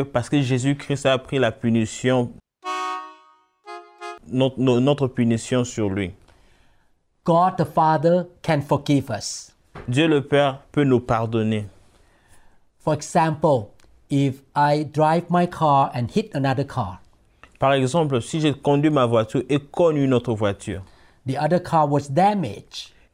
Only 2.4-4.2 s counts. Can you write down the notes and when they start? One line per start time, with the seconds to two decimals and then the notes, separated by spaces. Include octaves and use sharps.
2.65 D#4 F#4
3.67 F4 G#4
4.01 F4 G#4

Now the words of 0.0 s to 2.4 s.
parce que Jésus-Christ a pris la punition,